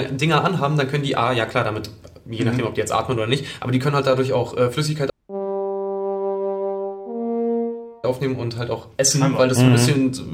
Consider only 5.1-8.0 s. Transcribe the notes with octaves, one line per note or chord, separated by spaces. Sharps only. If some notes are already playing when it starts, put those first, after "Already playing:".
G3
A#3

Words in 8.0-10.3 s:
aufnehmen und halt auch essen, Scheinbar. weil das so ein bisschen